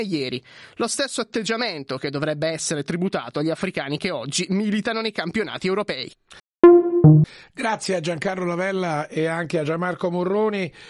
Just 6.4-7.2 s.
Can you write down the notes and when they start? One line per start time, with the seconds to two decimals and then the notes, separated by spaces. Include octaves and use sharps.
6.64 F4
7.04 D#3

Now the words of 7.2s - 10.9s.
Grazie a Giancarlo Lavella e anche a Gianmarco Morroni.